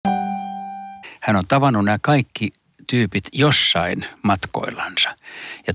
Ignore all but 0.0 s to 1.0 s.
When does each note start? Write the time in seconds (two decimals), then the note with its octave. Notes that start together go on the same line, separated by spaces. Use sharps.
0.05 G3 F#5 G5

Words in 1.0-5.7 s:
hän on tavannut nämä kaikki tyypit jossain matkoillansa. Ja